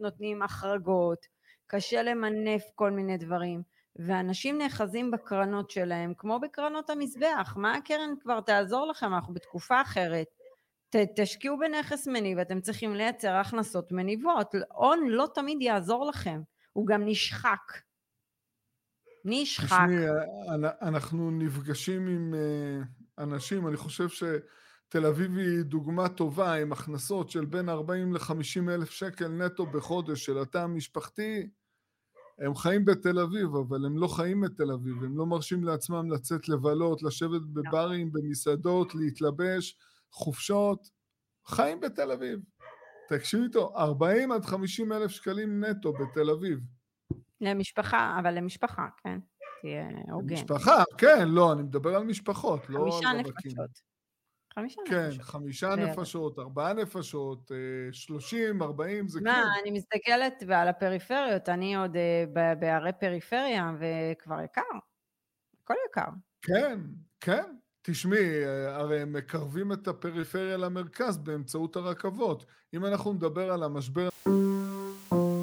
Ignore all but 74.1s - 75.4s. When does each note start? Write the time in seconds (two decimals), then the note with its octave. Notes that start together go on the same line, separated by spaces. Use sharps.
74.26 G3
75.11 F3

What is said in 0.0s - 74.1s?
נותנים החרגות, קשה למנף כל מיני דברים, ואנשים נאחזים בקרנות שלהם, כמו בקרנות המזבח. מה הקרן כבר תעזור לכם? אנחנו בתקופה אחרת. ת, תשקיעו בנכס מניב, אתם צריכים לייצר הכנסות מניבות. הון לא תמיד יעזור לכם, הוא גם נשחק. נשחק. תשמעי, אנ- אנחנו נפגשים עם אה, אנשים, אני חושב שתל אביב היא דוגמה טובה עם הכנסות של בין 40 ל-50 אלף שקל נטו בחודש של התא המשפחתי. הם חיים בתל אביב, אבל הם לא חיים את תל אביב, הם לא מרשים לעצמם לצאת לבלות, לשבת בברים, במסעדות, להתלבש, חופשות, חיים בתל אביב. תקשיב איתו, 40 עד 50 אלף שקלים נטו בתל אביב. למשפחה, אבל למשפחה, כן? תהיה הוגן. משפחה, כן, לא, אני מדבר על משפחות, לא על רווקים. נפשות. חמישה כן, נפשות. חמישה בערך. נפשות, ארבעה נפשות, אה, שלושים, ארבעים, זה מה, כלום. אני מסתכלת על הפריפריות, אני עוד אה, בערי פריפריה, וכבר יקר. הכל יקר. כן, כן. תשמעי, הרי הם מקרבים את הפריפריה למרכז באמצעות הרכבות. אם אנחנו נדבר על המשבר